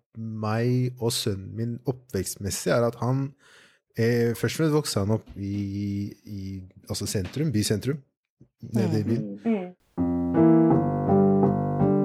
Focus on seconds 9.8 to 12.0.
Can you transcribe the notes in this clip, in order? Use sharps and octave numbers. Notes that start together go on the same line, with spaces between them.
F2
E3 A#3 E4
G1
G2 D3 G3
G1
D3 G3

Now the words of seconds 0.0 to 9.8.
meg og sønnen min oppvekstmessig, er at han eh, Først og fremst vokste han opp i, i altså sentrum, bysentrum, nede i byen, Mm.